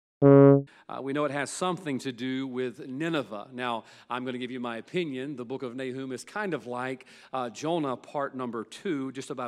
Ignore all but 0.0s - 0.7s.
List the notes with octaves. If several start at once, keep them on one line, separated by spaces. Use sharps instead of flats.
C#3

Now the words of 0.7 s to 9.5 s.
Uh, we know it has something to do with Nineveh. Now, I'm going to give you my opinion. The book of Nahum is kind of like uh, Jonah, part number two, just about